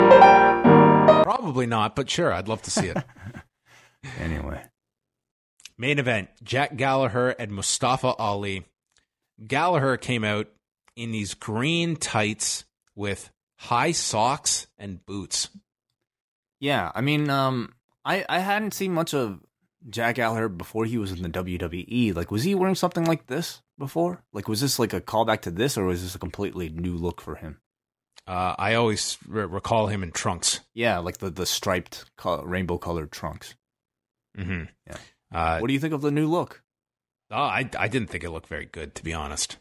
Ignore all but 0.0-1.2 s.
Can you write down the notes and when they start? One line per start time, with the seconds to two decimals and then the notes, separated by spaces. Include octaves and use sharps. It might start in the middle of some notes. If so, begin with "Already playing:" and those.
Already playing: A#1 A#2 G3 A#3
0.11 C5
0.21 G5
0.64 G#1 G#2 D#3 G3 A#3
1.08 D#5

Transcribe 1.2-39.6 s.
Probably not, but sure, I'd love to see it. Anyway. Main event: Jack Gallagher and Mustafa Ali. Gallagher came out in these green tights with high socks and boots. Yeah, I mean, um I I hadn't seen much of Jack Gallagher before he was in the WWE. Like was he wearing something like this before? Like was this like a callback to this or was this a completely new look for him? Uh, I always re- recall him in trunks. Yeah, like the the striped rainbow colored trunks. Mm-hmm. Yeah. Uh, What do you think of the new look? oh, I I didn't think it looked very good, to be honest.